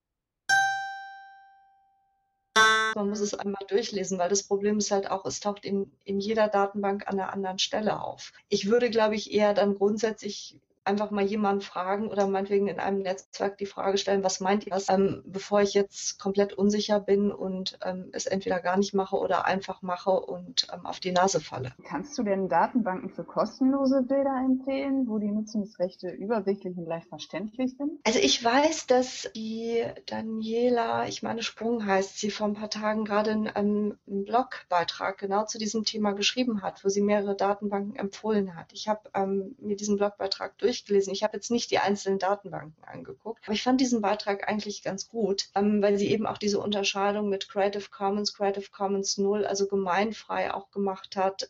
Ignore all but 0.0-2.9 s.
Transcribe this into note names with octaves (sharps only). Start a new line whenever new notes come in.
G5
A3